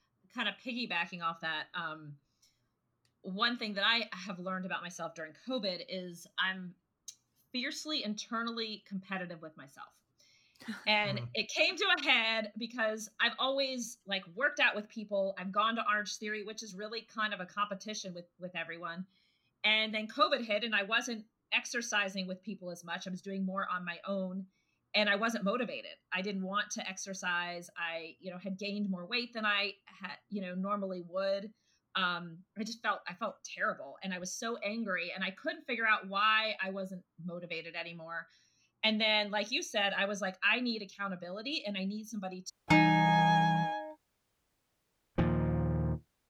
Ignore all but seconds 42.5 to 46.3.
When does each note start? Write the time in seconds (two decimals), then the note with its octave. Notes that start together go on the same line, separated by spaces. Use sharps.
42.70 E3 G3 D#4 G#5
45.18 D#2 A#2 F3